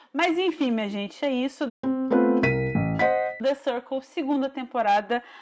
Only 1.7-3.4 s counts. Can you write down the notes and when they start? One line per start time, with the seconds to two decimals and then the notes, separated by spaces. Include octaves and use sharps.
1.83 C4
2.10 A3 B3 C4 F4 B4
2.42 C2 A#4 B6 D#7
2.75 A1
2.99 C5 D#5 F#5 B6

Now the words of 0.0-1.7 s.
Mas enfim, minha gente, é isso.